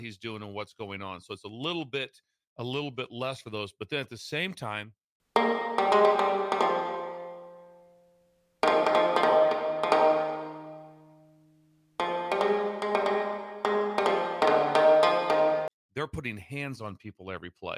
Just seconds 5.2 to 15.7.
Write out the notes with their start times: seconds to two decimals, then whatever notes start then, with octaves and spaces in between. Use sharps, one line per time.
5.36 A#3
5.78 G3
5.92 G#3
6.05 G3
6.19 G3
6.52 G3
6.61 F3
8.63 D#3
8.67 F3
8.86 D#3
8.95 F3
9.16 F3
9.23 D#3
9.51 D#3
9.83 F3
9.92 D#3
12.00 F3
12.32 G3
12.41 G#3
12.82 G#3
12.95 G3
13.06 G#3
13.65 G#3
13.98 G3
14.06 F3
14.42 D#3
14.47 D3
14.75 D#3
15.03 F3
15.30 D#3